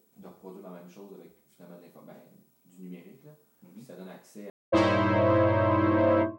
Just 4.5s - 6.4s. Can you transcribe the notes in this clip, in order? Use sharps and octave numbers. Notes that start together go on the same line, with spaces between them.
G2 A#2 D#4 E4 C5 C#5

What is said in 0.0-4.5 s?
de reproduire la même chose avec finalement de ben, du numérique. Là. Puis ça donne accès